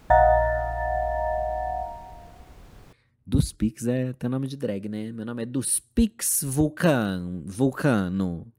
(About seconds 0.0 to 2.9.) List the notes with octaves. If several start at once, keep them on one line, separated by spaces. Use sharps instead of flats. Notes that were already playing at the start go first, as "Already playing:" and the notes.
A#1 D#5 F5 F#5 A#5 A6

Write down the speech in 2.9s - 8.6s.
dos Pix é até nome de drag, né? Meu nome é Dos Pix Vulcano. Vulcano.